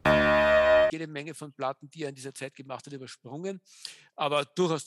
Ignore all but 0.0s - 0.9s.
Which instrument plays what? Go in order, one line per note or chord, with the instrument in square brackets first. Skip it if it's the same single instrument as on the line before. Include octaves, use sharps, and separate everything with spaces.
[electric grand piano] D2 [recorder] D#5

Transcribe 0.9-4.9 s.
jede Menge von Platten, die er in dieser Zeit gemacht hat, übersprungen. Aber durchaus